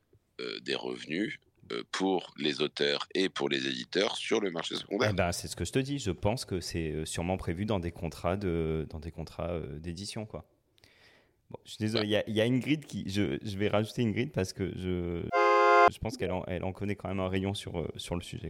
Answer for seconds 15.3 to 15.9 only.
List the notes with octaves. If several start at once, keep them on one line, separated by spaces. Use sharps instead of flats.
F4 G#4 C5 F5